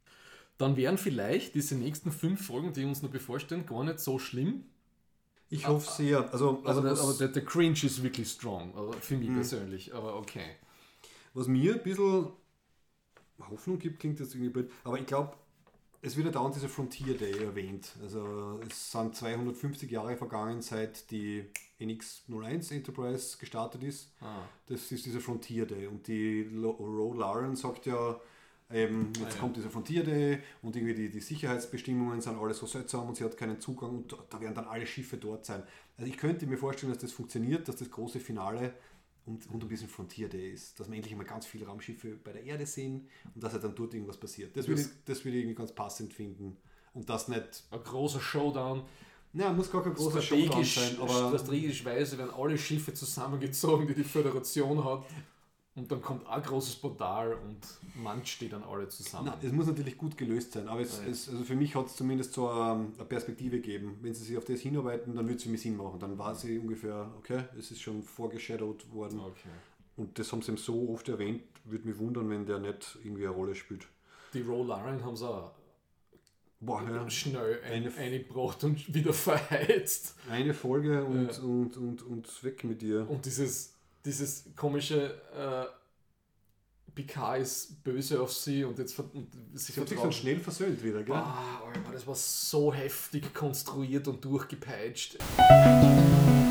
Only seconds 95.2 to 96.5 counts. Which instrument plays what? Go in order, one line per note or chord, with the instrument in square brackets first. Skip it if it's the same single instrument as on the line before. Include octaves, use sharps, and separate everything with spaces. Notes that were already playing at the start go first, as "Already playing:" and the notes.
[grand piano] F#5
[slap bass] C#3 [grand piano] E5
[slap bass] B3
C#3
E3
C#3
B3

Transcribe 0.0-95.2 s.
Dann wären vielleicht diese nächsten fünf Folgen, die uns noch bevorstehen, gar nicht so schlimm. Ich hoffe sehr. Also, also Also der, aber der, der Cringe ist wirklich strong, also für mich persönlich, aber okay. Was mir ein bisschen Hoffnung gibt, klingt jetzt irgendwie blöd, aber ich glaube, es wird ja dauernd dieser Frontier Day erwähnt. Also es sind 250 Jahre vergangen, seit die NX-01 Enterprise gestartet ist. Ah. Das ist dieser Frontier Day. Und die Ro Lauren sagt ja, eben, jetzt ja. kommt dieser Frontier Day und irgendwie die, die Sicherheitsbestimmungen sind alle so seltsam und sie hat keinen Zugang und da werden dann alle Schiffe dort sein. Also ich könnte mir vorstellen, dass das funktioniert, dass das große Finale und, und ein bisschen Frontier Day ist, dass wir endlich mal ganz viele Raumschiffe bei der Erde sehen und dass halt dann dort irgendwas passiert. Das würde ich, das würde ich irgendwie ganz passend finden. Und das nicht, Ein großer Showdown. na, muss gar kein großer Showdown Strategisch, sein, aber strategischweise werden alle Schiffe zusammengezogen, die die Föderation hat. Und dann kommt ein großes Portal und mancht die dann alle zusammen. Na, es muss natürlich gut gelöst sein, aber es, Ja. es, also für mich hat es zumindest so ähm, eine Perspektive gegeben. Wenn sie sich auf das hinarbeiten, dann wird es für mich Sinn machen. Dann war sie ungefähr, okay, es ist schon vorgeshadowed worden. Okay. Und das haben sie ihm so oft erwähnt, würde mich wundern, wenn der nicht irgendwie eine Rolle spielt. Die Rollaren haben sie auch Boah, ja. schnell ein, Eine- eingebracht und wieder verheizt. Eine Folge und, Ja. und, und, und weg mit dir. Und dieses, dieses komische äh, Picard ist böse auf sie und jetzt und sie hat sich dann schnell versöhnt wieder, gell? Ah, Alter, das war so heftig konstruiert und durchgepeitscht.